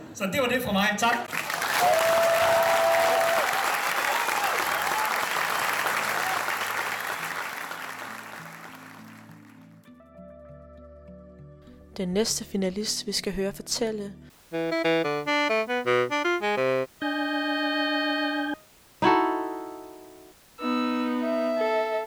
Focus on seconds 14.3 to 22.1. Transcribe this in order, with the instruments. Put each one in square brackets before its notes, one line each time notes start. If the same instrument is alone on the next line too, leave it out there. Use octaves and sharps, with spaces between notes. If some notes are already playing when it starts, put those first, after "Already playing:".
[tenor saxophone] E3
E4
E3
D3
D4
A3
B3
B2
D4
F4
G#3
C3
[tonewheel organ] D4 G#5 G6 [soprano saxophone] D#5
[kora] D#4 E4 F#4 A4
[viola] B3 D#4 [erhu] E6
[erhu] E5
[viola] A4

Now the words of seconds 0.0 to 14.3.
Så det var det fra mig. Tak. Den næste finalist, vi skal høre fortælle,